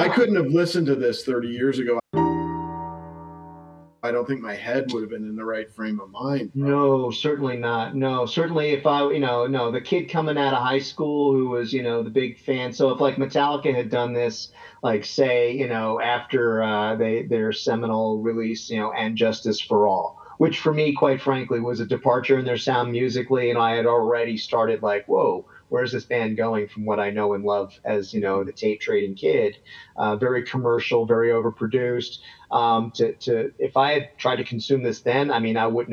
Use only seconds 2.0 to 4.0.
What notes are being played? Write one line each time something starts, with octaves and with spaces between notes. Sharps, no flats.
E2 D4 E4 G4 A#5